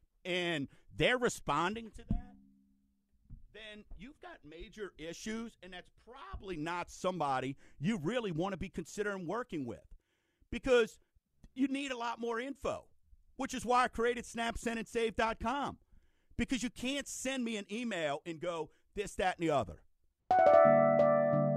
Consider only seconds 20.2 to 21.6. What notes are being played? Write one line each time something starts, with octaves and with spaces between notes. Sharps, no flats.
F#5
E5
D5
E5
D3 G3 A#3
D5
D3 G3 A#3